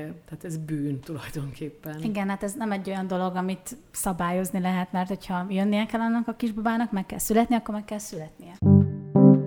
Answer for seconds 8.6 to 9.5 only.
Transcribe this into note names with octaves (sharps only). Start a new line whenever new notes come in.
G2 D3 G3
D3 G3 C4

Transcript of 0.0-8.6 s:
tehát ez bűn tulajdonképpen. Igen, hát ez nem egy olyan dolog, amit szabályozni lehet, mert hogyha jönnie kell annak a kisbabának, meg kell születni, akkor meg kell születnie.